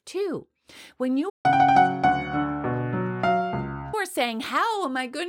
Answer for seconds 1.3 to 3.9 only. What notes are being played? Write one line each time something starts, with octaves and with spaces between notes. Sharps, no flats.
C#3 F#5
G5
F#5
G5
F#3 F#5
D2 F#5
D3
B2
F#3
F#3 F5
C#2